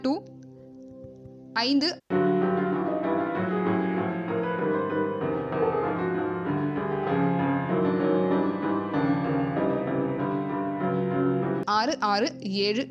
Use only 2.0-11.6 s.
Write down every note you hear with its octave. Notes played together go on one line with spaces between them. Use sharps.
G2 D3 F#3 F#4
G2 D3 F#3 G4
F4
G2 E3 G3
D#4
G2 E3 G3 E4
F4
A2 F#3 F#4
G#4
A2 F#3 G4
A2 F3
A2 F3 A#4
B4
G#2 D#3 G3 B4
C5
G#2 D#3 G3 B4
E2 C3 D#3 A#4
E2 C3 D#3 A#4
A4
G#4
G#2 F3 F4
F#4
G#2 F3
D2 D3 G3
D2 D3 G3 G#4
G4
G4
F2 C#3 F3 G#4
F2 C#3 F3
G#2 D#3 F#3 E4
D4
G#2 D#3 F#3 C#4
G#2 E3 G3 D4
G#2 E3 G3
D#2 C#3 F3 D4
D#2 C#3 F3
C#2 C3 E3 G3 D#4
D#4
C#2 C3 E3 G3
G2 D3 G3
G2 D3 G3
C#2 C#3 F#3 F4
C#2 C#3 F#3 F4
C3 E3 G3 F#4